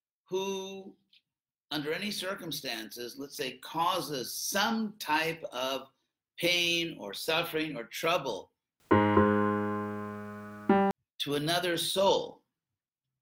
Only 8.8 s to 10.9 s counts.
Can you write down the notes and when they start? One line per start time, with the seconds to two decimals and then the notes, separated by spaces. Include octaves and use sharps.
8.91 G#2 G#3
9.17 G#2 G#3
10.69 G3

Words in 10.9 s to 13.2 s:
to another soul.